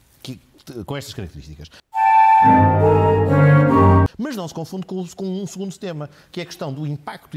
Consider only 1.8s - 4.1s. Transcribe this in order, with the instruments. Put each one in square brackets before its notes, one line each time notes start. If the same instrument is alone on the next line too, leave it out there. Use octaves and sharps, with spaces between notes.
[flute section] G5 A5
[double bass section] G#1 G2 D#3 [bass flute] C4
[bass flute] A4 [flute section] G#5 A#5
[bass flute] D3 [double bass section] A#3 [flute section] C#4 C5
[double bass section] F#2 D#3 [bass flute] C#4 [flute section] G4 A#5 C#6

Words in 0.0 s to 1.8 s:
que- com estas características.